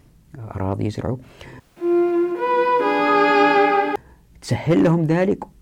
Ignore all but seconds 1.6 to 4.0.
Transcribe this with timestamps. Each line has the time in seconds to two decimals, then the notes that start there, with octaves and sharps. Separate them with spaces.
1.80 F4
2.38 B4
2.81 D4 G#4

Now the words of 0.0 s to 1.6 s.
أراضي يزرعوا.